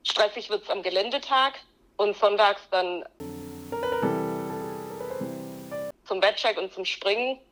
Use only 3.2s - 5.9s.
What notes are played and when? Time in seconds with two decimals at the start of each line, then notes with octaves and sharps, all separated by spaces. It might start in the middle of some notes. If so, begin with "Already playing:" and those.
Already playing: F2 D3 F#3 A4
3.72 A#4
3.83 B4
3.92 A#4
4.02 C3 E3 G3 A4
4.50 A4
4.61 G#4
4.90 A#4
5.00 B4
5.10 C5
5.20 C3 E3 G3
5.71 D5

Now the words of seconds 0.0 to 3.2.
Stressig wird's am Geländetag und sonntags dann